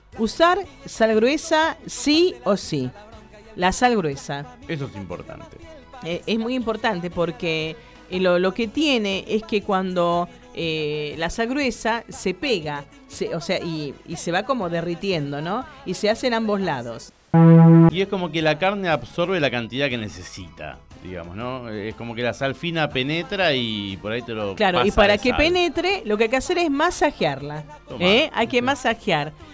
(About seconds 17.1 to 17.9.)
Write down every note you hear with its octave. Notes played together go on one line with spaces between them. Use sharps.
E3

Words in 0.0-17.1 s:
usar sal gruesa, sí o sí. La sal gruesa. Eso es importante. Eh, es muy importante porque eh, lo, lo que tiene es que cuando eh, la sal gruesa se pega, se- o sea, y, y se va como derritiendo, ¿no? Y se hace en ambos lados.